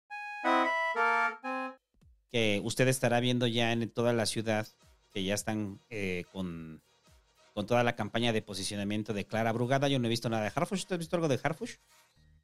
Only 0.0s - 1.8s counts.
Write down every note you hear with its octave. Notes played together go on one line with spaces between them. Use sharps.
G#5
C4 E4 D#5 E5 F#5
E5 B5
A#3 A4 A#4
C4 G#5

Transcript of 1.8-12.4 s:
Que usted estará viendo ya en toda la ciudad, que ya están eh, con, con toda la campaña de posicionamiento de Clara Brugada. Yo no he visto nada de Harfush. ¿Usted ha visto algo de Harfush?